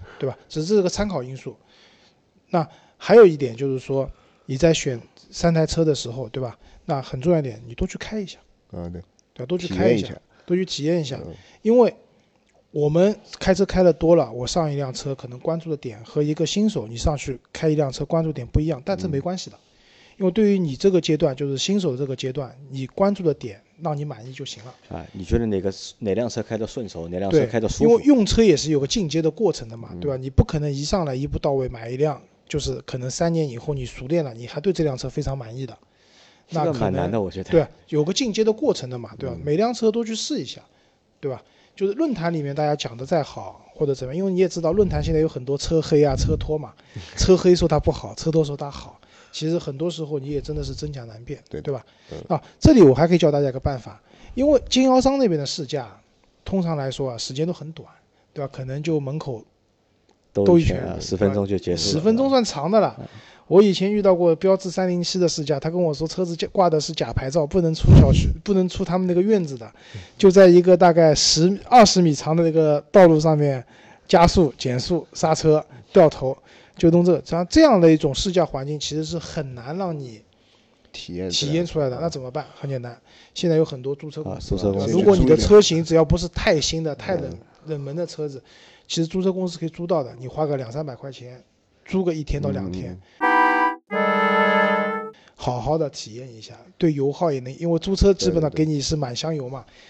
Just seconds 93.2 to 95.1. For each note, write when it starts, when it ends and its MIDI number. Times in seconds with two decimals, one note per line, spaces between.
93.21 93.70 59
93.21 93.70 63
93.21 93.70 64
93.21 93.70 67
93.21 93.70 79
93.21 93.70 83
93.92 95.07 51
93.92 95.07 55
93.92 95.07 56
93.92 95.07 68
93.92 95.07 69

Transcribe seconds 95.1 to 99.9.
好好的体验一下，对油耗也能，因为租车基本上给你是满箱油嘛，